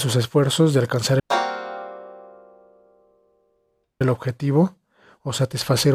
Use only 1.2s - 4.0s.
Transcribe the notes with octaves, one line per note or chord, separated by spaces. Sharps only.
G3 A#3 C4 F4 F#4